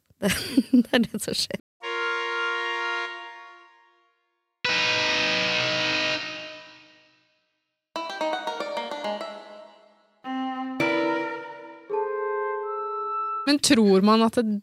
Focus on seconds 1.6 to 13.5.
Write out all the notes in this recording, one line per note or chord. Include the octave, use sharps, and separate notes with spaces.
F4 A#4 C#5
D#4 B4
E4
G4
D#4
F#5
A#4
D5
A#3
D4
G#3
E5
C4
E4 A#4 B4 D5
G#4 A4 C5 A5
E6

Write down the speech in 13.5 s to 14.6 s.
Men tror man at